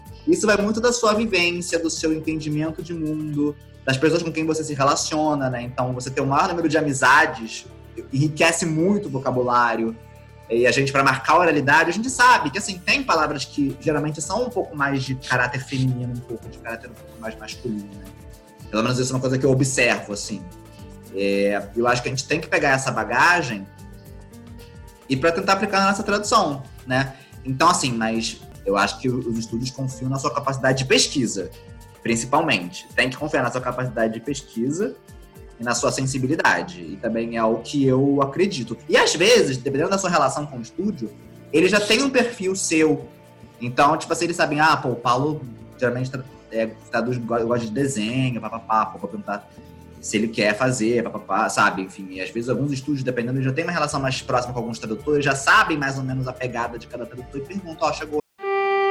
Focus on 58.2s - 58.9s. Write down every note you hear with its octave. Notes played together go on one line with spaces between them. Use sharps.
G4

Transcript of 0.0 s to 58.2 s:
Isso vai muito da sua vivência, do seu entendimento de mundo, das pessoas com quem você se relaciona, né? Então, você ter o maior número de amizades enriquece muito o vocabulário. E a gente, para marcar a oralidade, a gente sabe que, assim, tem palavras que geralmente são um pouco mais de caráter feminino, um pouco de caráter um pouco mais masculino, né? Pelo menos isso é uma coisa que eu observo, assim. É, eu acho que a gente tem que pegar essa bagagem e para tentar aplicar na nossa tradução, né? Então, assim, mas eu acho que os estúdios confiam na sua capacidade de pesquisa, principalmente. Tem que confiar na sua capacidade de pesquisa e na sua sensibilidade. E também é o que eu acredito. E às vezes, dependendo da sua relação com o estúdio, ele já tem um perfil seu. Então, tipo assim, eles sabem, ah, pô, o Paulo geralmente é, traduz, gosta de desenho, papapá, vou perguntar se ele quer fazer, papapá, sabe? Enfim, às vezes alguns estúdios, dependendo, já tem uma relação mais próxima com alguns tradutores, já sabem mais ou menos a pegada de cada tradutor e perguntam, ó, oh, chegou